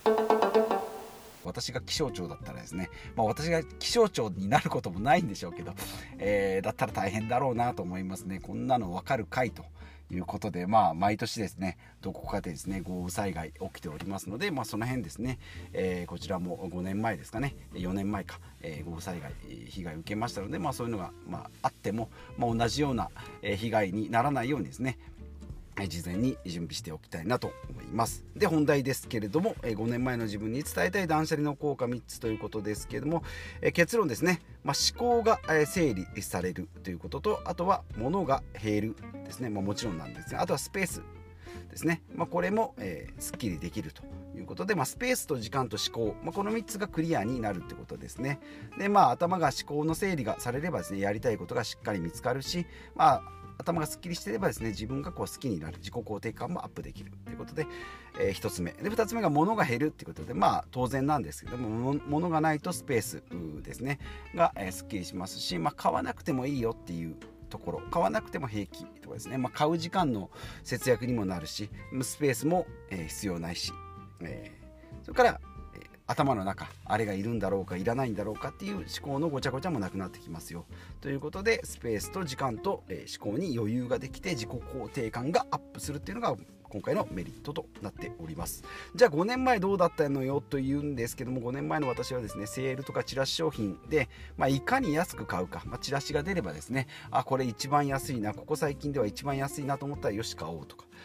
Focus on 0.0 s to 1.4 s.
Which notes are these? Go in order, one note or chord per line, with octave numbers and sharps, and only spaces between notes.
A3
A3
A3
G3
A3
G3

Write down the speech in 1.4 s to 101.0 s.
私が気象庁だったらですね。まあ私が気象庁になることもないんでしょうけど、えー、だったら大変だろうなと思いますね。こんなのわかるかいと。いうことで、まあ、毎年ですね、どこかでですね、豪雨災害起きておりますので、まあ、その辺ですね、えー、こちらも5年前ですかね、4年前か、えー、豪雨災害、被害を受けましたので、まあ、そういうのが、まあ、あっても、まあ、同じような 被害にならないようにですね、事前に準備しておきたいなと思います。で本題ですけれどもえ5年前の自分に伝えたい断捨離の効果3つということですけれども え結論ですね、まあ、思考がえ整理されるということとあとは物が減るですね、まあ、もちろんなんですがあとはスペースですね、まあ、これも、えー、すっきりできると いうことで、まあ、スペースと時間と思考、まあ、この3つがクリアになるってことですね。でまあ頭が思考の整理がされればですねやりたいことがしっかり見つかるしまあ頭がすっきりしてればですね自分がこう好きになる自己肯定感もアップできるということで、えー、1つ目。で2つ目が物が減るっていうことでまあ当然なんですけども物がないとスペース ですねが、えー、すっきりしますし、まあ、買わなくてもいいよっていうところ買わなくても平気とかですね、まあ、買う時間の節約にもなるしスペースも、えー、必要ないし、えー、それから頭の中あれがいるんだろうかいらないんだろうかっていう思考のごちゃごちゃもなくなってきますよ。ということでスペースと時間と、え思考に余裕ができて自己肯定感がアップするっていうのが今回のメリットとなっております。じゃあ5年前どうだったのよというんですけども5年前の私はですねセールとかチラシ商品で、まあ、いかに安く買うか、まあ、チラシが出ればですねあこれ一番安いなここ最近では一番安いなと思ったらよし買おうとか。